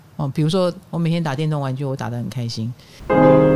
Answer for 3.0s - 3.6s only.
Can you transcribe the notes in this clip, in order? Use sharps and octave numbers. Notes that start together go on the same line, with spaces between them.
C2 C3 D#3 G3 G#4 C5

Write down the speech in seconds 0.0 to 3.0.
哦，比如说我每天打电动玩具，我打得很开心。